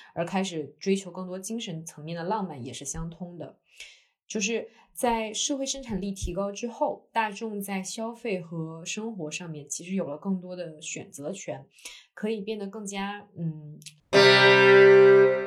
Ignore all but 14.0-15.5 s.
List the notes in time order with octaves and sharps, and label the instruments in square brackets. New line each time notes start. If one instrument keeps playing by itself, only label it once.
[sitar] C3 G3